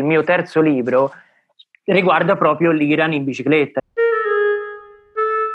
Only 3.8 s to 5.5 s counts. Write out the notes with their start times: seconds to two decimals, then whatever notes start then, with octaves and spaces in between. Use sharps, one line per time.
3.98 A#4
4.12 A4
4.25 G#4
5.17 A4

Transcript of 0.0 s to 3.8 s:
mio terzo libro, riguarda proprio l'Iran in bicicletta.